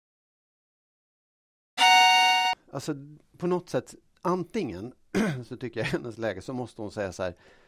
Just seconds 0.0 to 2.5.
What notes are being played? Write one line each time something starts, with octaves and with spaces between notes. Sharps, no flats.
F#5 A#5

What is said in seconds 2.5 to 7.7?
alltså på något sätt, antingen så tycker jag i hennes läge så måste hon säga så här,